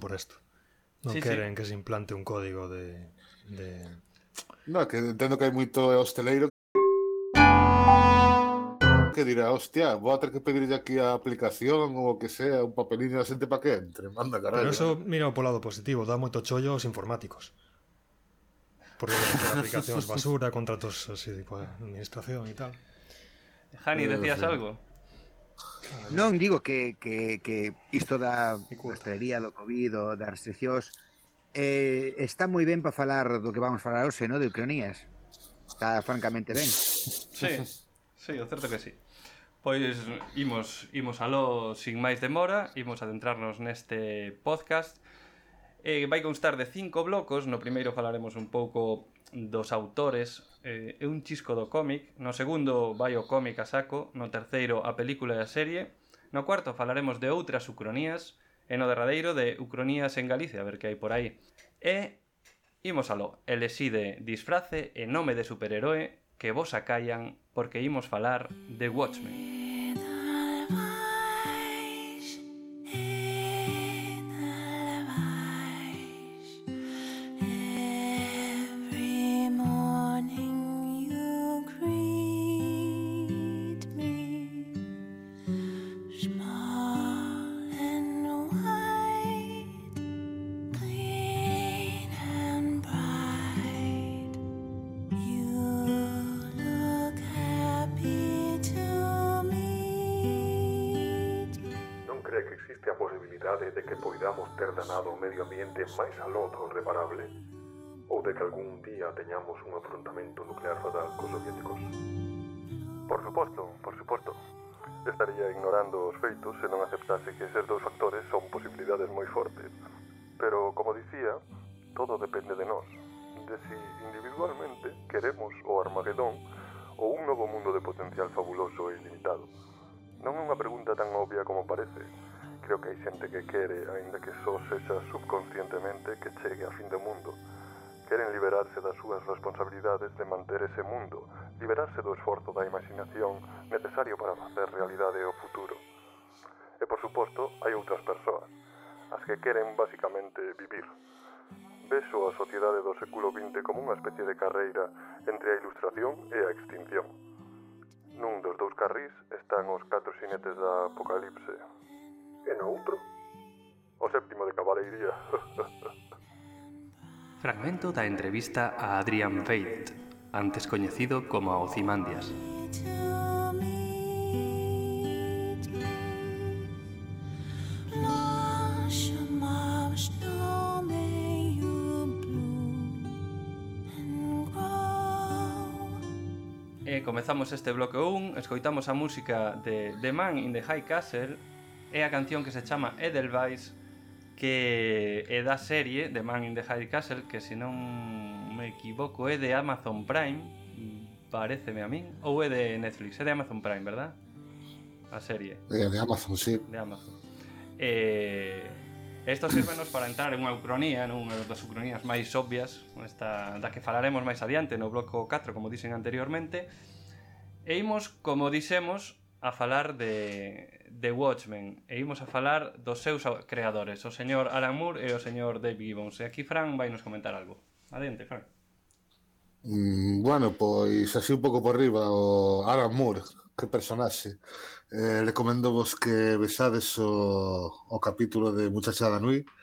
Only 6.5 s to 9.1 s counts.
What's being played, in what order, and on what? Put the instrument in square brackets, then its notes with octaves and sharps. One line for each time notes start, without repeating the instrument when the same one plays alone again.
[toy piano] G4
[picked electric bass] F1 [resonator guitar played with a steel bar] A2 D4 G#5 [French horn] B3
[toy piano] G5
[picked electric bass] E2 C3 [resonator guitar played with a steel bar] B4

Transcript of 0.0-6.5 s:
por isto. Non Sí, sí. queren que se implante un código de... de... No, que entendo que hai moito hosteleiro